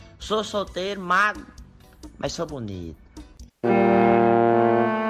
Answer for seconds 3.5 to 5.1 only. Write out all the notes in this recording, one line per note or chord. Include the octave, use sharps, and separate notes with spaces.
A#2 G3
A3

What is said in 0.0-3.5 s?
sou solteiro, magro, mas sou bonito.